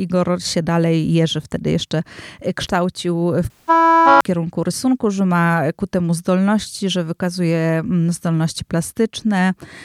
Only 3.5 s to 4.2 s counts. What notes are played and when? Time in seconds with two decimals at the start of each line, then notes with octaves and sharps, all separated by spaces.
3.69 E4
4.06 C#4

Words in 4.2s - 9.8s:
kierunku rysunku, że ma ku temu zdolności, że wykazuje mm, zdolności plastyczne.